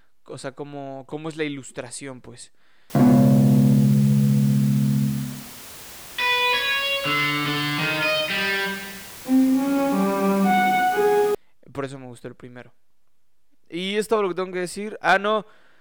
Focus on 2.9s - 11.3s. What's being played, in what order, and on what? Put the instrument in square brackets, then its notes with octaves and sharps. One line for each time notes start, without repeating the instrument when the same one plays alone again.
[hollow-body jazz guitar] C#2 B2
[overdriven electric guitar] B4
C#5
D3
D3
D#3
D#5
G3
[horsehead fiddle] C4
C#4
G3
F#5
G#4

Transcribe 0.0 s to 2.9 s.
o sea, como cómo es la ilustración, pues.